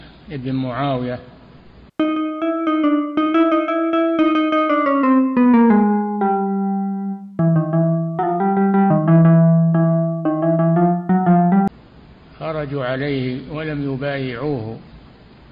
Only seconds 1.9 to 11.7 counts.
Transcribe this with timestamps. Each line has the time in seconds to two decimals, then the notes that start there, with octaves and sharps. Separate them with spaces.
2.00 D#4
2.16 D#4
2.42 E4
2.67 D#4
2.84 D4
3.17 D#4
3.34 E4
3.52 D#4
3.68 E4
3.93 E4
4.19 D#4
4.35 D#4
4.52 D#4
4.70 D4
4.86 C#4
5.03 C4
5.37 B3
5.54 A#3
5.70 G#3
6.21 G3
7.39 E3
7.56 D#3
7.73 E3
8.19 F#3
8.23 F3
8.40 G3
8.57 G3
8.74 G3
8.90 D#3
9.08 E3
9.25 E3
9.74 E3
10.25 D#3
10.42 E3
10.59 E3
10.76 F3
11.09 F#3
11.26 F3
11.52 G3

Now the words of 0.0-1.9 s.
بن معاوية.